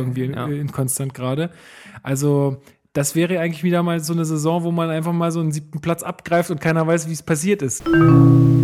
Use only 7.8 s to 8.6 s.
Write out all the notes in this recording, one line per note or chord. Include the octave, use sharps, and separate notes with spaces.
E4
D#3
B2
C#4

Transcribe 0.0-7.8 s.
irgendwie Ja. in, inkonstant gerade. Also das wäre eigentlich wieder mal so eine Saison, wo man einfach mal so einen siebten Platz abgreift und keiner weiß, wie es passiert ist.